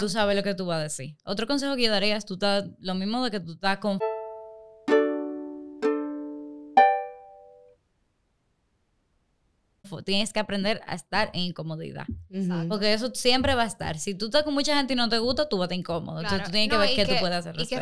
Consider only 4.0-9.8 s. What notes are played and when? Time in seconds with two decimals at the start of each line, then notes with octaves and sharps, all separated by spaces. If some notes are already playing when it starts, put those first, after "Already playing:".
Already playing: A4 E5 A5
4.88 D4 F#4 A4 D5
5.82 D4 A4 C5
6.77 B4 D5 G5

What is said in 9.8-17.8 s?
tienes que aprender a estar en incomodidad. Ujú. Porque eso siempre va a estar. Si tú estás con mucha gente y no te gusta, tú vas a estar incómodo. Claro. Entonces tú tienes que No, ver y qué tú puedes hacer. Y que respecto.